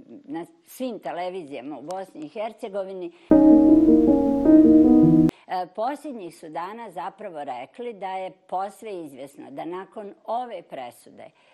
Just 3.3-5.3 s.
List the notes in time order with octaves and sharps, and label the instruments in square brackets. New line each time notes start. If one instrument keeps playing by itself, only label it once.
[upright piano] C#4 [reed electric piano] D#4
[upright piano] A#3
E4
A#3
C#4
A#3
[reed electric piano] D#4 [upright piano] E4
[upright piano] A#3
B3
E3